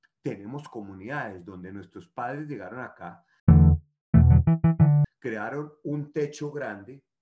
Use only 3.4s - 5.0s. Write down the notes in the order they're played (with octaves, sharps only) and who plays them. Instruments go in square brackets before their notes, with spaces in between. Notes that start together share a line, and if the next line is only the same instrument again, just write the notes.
[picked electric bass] E2 D3 E3 A3
E2 B2 E3 A3
D3 F#3
E3
E3
D3 E3